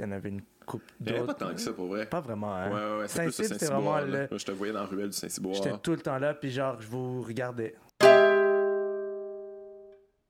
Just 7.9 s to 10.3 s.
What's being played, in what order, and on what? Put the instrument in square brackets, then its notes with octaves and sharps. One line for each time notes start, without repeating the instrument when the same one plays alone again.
[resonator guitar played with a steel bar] G#3 G4 E5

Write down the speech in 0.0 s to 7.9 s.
y en avait une coupe Il d'autres. pas tant que ça pour vrai. Pas vraiment hein. Ouais, ouais, ouais. Le c'était Saint-Cyboire. vraiment là. le je te voyais dans la ruelle du Saint-Cyboire. J'étais tout le temps là, puis genre, je vous regardais.